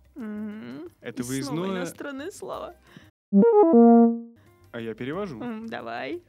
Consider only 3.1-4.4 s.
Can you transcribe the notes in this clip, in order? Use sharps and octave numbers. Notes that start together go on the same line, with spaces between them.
G3
A#4
G#4
E4
A#3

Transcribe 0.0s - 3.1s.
Мгм. Это И снова выездное, иностранное слово.